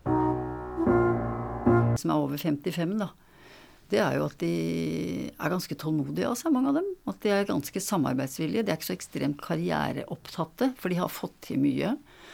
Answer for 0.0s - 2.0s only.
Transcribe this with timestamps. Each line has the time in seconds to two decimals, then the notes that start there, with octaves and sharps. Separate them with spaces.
0.06 B1 B2 D#4
0.77 E4
0.86 A#1 A#2 F4
1.66 A#1 A#2 F4